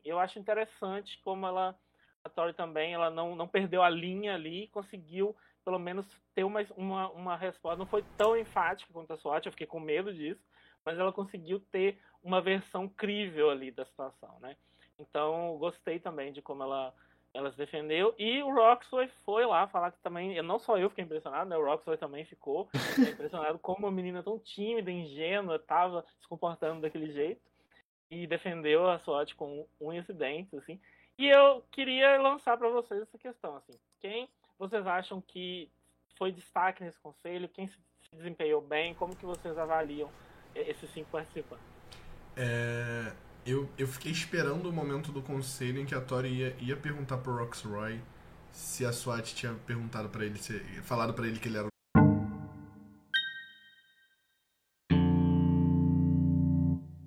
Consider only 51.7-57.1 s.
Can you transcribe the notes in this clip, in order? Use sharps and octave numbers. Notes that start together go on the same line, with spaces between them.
D#2 G#2 D3
G6 A#6
F2 D3